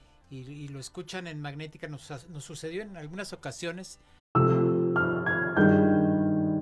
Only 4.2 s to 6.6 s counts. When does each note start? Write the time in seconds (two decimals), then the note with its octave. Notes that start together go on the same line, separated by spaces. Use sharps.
4.35 C3 F3 A3 E6
4.96 F6
5.26 G#6
5.57 G2 D#3 G#3 G6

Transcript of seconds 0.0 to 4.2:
y, lo escuchan en Magnética. Nos, nos sucedió en algunas ocasiones